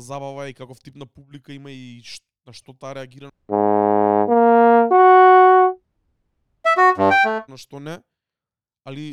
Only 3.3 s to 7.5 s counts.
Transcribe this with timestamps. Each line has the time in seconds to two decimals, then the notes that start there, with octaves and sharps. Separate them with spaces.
3.51 G#2
4.28 A#3
4.91 F#4
6.65 E5
6.77 F#4
6.97 G2
7.10 G5
7.25 A3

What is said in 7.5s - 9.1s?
на што не. Али